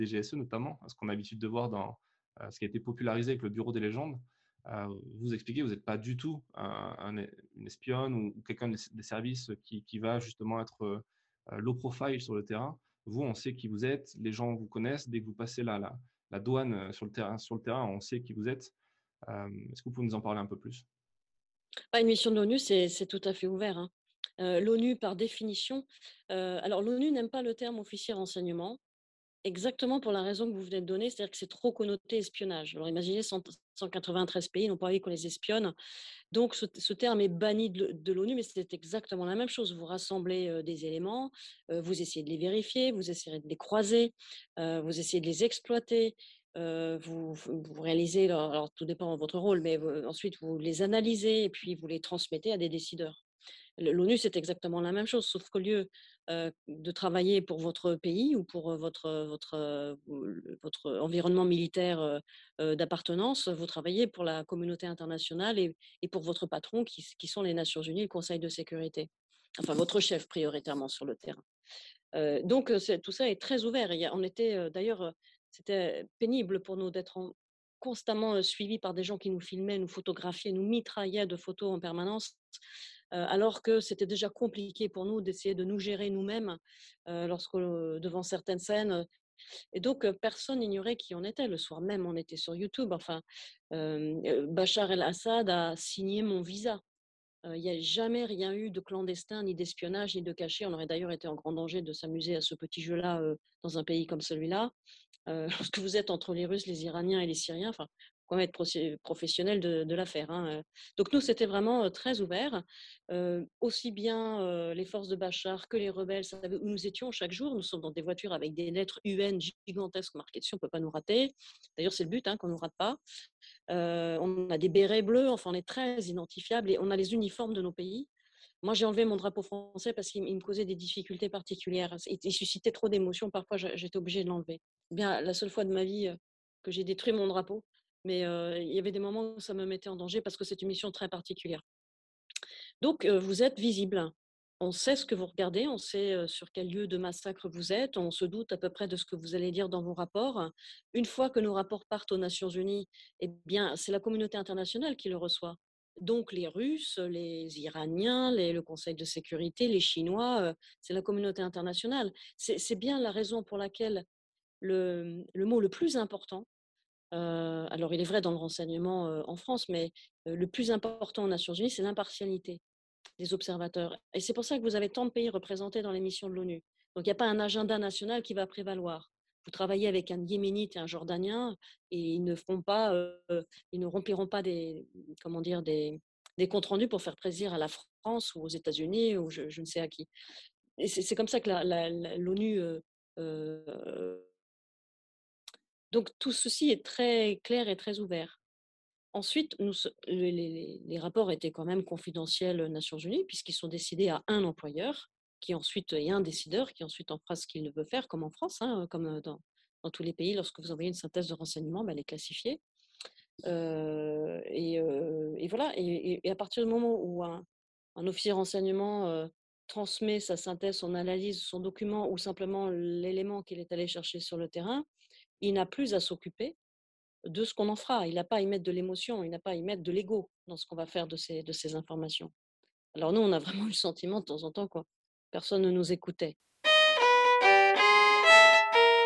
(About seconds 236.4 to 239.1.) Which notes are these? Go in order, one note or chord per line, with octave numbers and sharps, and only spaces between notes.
D#5
B4
G4 D5
G#4 C6
E5 A5
A#4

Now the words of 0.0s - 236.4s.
DGSE notamment, ce qu'on a l'habitude de voir dans ce qui a été popularisé avec le Bureau des légendes. vous expliquez que vous n'êtes pas du tout un, une espionne ou quelqu'un des, services qui, qui, va justement être low profile sur le terrain, vous, on sait qui vous êtes, les gens vous connaissent. Dès que vous passez la, douane euh, sur le, terrain, on sait qui vous êtes. Euh, est-ce que vous pouvez nous en parler un peu plus? Bah, Une mission de l'ONU, c'est tout à fait ouvert. Hein. Euh, L'ONU, par définition, alors l'ONU n'aime pas le terme officier renseignement exactement pour la raison que vous venez de donner, c'est-à-dire que c'est trop connoté espionnage. Alors imaginez 193 pays n'ont pas envie qu'on les espionne. Donc ce, terme est banni de, l'ONU, mais c'est exactement la même chose. Vous rassemblez euh, des éléments, euh, vous essayez de les vérifier, vous essayez de les croiser, euh, vous essayez de les exploiter. Vous, vous, réalisez, alors, tout dépend de votre rôle, mais ensuite vous les analysez et puis vous les transmettez à des décideurs. L'ONU, c'est exactement la même chose, sauf qu'au lieu euh, de travailler pour votre pays ou pour euh, votre, votre, euh, votre environnement militaire d'appartenance, vous travaillez pour la communauté internationale et, pour votre patron, qui, qui, sont les Nations Unies, le Conseil de sécurité. Enfin, votre chef prioritairement sur le terrain. donc, tout ça est très ouvert. on était d'ailleurs, c'était pénible pour nous d'être constamment suivis par des gens qui nous filmaient, nous photographiaient, nous mitraillaient de photos en permanence. Alors que c'était déjà compliqué pour nous d'essayer de nous gérer nous-mêmes lorsque devant certaines scènes, et donc, personne n'ignorait qui on était. Le soir même, on était sur YouTube. Enfin, Bachar el-Assad a signé mon visa. Il n'y a jamais rien eu de clandestin, ni d'espionnage, ni de cachet. On aurait d'ailleurs été en grand danger de s'amuser à ce petit jeu-là dans un pays comme celui-là. lorsque vous êtes entre les Russes, les Iraniens et les Syriens, enfin, même être professionnel de, de l'affaire. Hein. Donc nous, c'était vraiment très ouvert. Euh, aussi bien les forces de Bachar que les rebelles où nous étions chaque jour. Nous sommes dans des voitures avec des lettres UN gigantesques marquées dessus, on ne peut pas nous rater. D'ailleurs, c'est le but, hein, qu'on ne nous rate pas. on a des bérets bleus, enfin, on est très identifiables et on a les uniformes de nos pays. Moi, j'ai enlevé mon drapeau français parce qu'il me causait des difficultés particulières. Il, suscitait trop d'émotions. Parfois, j'étais obligée de l'enlever. Bien, la seule fois de ma vie que j'ai détruit mon drapeau, mais il y avait des moments où ça me mettait en danger parce que c'est une mission très particulière. Donc, vous êtes visible. On sait ce que vous regardez, on sait sur quel lieu de massacre vous êtes, on se doute à peu près de ce que vous allez dire dans vos rapports. Une fois que nos rapports partent aux Nations Unies, eh bien, c'est la communauté internationale qui le reçoit. Donc les Russes, les Iraniens, le Conseil de sécurité, les Chinois, c'est la communauté internationale. C'est bien la raison pour laquelle le, mot le plus important, euh, alors il est vrai dans le renseignement euh, en France, mais euh, le plus important aux Nations Unies, c'est l'impartialité des observateurs. Et c'est pour ça que vous avez tant de pays représentés dans les missions de l'ONU. Donc il n'y a pas un agenda national qui va prévaloir. Vous travaillez avec un Yéménite et un Jordanien, et ils ne feront pas, ils ne rempliront pas des, comment dire, des, des comptes rendus pour faire plaisir à la France ou aux États-Unis ou je, ne sais à qui. Et c'est comme ça que l'ONU donc tout ceci est très clair et très ouvert. Ensuite, les, rapports étaient quand même confidentiels aux Nations Unies, puisqu'ils sont décidés à un employeur, qui ensuite est un décideur, qui ensuite en fera ce qu'il veut faire, comme en France, hein, comme dans, tous les pays. Lorsque vous envoyez une synthèse de renseignement, ben, elle est classifiée. Euh, euh, et, voilà. Et, à partir du moment où un, officier de renseignement euh, transmet sa synthèse, son analyse, son document ou simplement l'élément qu'il est allé chercher sur le terrain, il n'a plus à s'occuper de ce qu'on en fera. Il n'a pas à y mettre de l'émotion, il n'a pas à y mettre de l'ego dans ce qu'on va faire de ces, de ces informations. Alors nous, on a vraiment eu le sentiment de temps en temps quoi, personne ne nous écoutait,